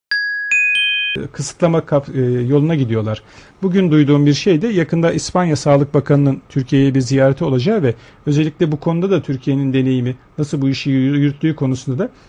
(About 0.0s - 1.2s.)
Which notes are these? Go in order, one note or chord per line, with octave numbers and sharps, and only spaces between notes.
G#6
D#7
G7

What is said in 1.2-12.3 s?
kısıtlama kap, e, yoluna gidiyorlar. Bugün duyduğum bir şey de yakında İspanya Sağlık Bakanı'nın Türkiye'ye bir ziyareti olacağı ve özellikle bu konuda da Türkiye'nin deneyimi nasıl bu işi yürü- yürüttüğü konusunda da